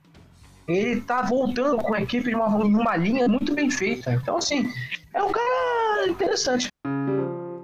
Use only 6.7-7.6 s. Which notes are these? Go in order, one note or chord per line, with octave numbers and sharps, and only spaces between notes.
C#3
G3
F3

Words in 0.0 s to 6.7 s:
ele tá voltando com a equipe de uma, uma linha muito bem feita. Então, assim, é um cara interessante.